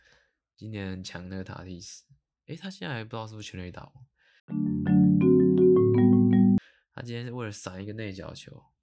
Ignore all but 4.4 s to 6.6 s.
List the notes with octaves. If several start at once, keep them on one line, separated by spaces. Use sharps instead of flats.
D3 F#3 A3 D4
F#2
D3 F#3 A3 D4
F#3
C4 F#4
F#3
C4 F#4
A2
G3 B3
A2
G3 B3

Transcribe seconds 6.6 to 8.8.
他今天是为了闪一个内角球，